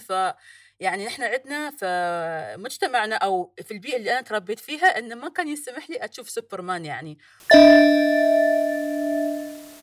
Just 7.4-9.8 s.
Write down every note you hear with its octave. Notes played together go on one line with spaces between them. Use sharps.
D4 D#5 E5 A6